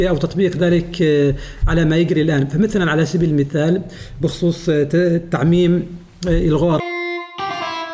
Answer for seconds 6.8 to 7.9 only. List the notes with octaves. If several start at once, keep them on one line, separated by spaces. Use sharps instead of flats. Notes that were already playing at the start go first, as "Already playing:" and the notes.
Already playing: F4
G4
F4
E4